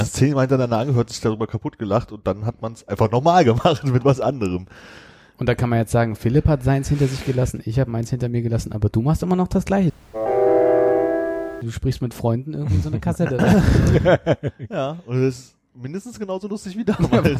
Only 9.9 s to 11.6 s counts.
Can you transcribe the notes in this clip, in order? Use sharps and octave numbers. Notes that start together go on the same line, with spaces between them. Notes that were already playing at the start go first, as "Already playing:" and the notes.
A2
B2 G4
E4
G4
E4